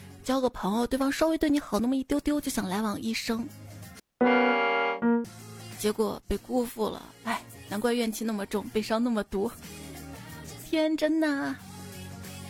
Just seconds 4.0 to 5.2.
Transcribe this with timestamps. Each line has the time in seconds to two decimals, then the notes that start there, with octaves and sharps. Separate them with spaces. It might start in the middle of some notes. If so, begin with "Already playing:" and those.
4.21 G3 A#3 B3 C#4
5.02 A#3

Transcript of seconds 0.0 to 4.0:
交个朋友，对方稍微对你好那么一丢丢就想来往一生，